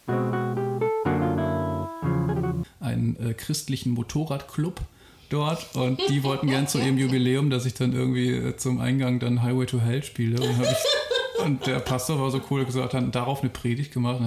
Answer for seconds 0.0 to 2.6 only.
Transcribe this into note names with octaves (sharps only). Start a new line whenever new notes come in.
B2 G#3 C4 F#4
F#4
G4
A4
F#2 D3 F#3 A#3 D4 F#4
F4
E4
E2 C#3 F3
G#4
G4
F#4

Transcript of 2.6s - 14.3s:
einen äh, christlichen Motorradclub dort und die wollten gern zu ihrem Jubiläum, dass ich dann irgendwie äh, zum Eingang dann Highway to Hell spiele. Und, ich, und der Pastor war so cool, gesagt hat darauf eine Predigt gemacht und